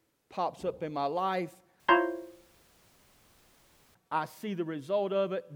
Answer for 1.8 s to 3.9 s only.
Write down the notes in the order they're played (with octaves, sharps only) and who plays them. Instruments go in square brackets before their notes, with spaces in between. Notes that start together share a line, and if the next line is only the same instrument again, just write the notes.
[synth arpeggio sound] E4 F4 C5 C#5 A#5 C6